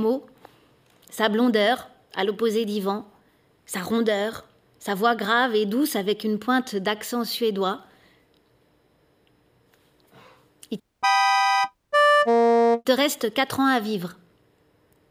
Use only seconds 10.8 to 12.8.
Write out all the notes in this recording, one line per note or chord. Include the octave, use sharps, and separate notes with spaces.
G5 B5 D#6
D5
A#3